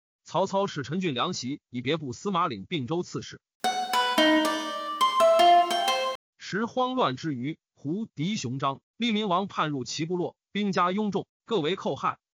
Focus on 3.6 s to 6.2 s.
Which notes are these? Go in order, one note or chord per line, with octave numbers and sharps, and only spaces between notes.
F#5
B4
D#4
D5
C6
E5
F4
G5
C5